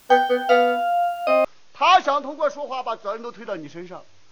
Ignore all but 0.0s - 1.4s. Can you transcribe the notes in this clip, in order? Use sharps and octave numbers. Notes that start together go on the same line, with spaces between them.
B3 G5
B3
B3 F5
C4 D#5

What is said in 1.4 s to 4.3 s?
他想通过说话把责任都推到你身上，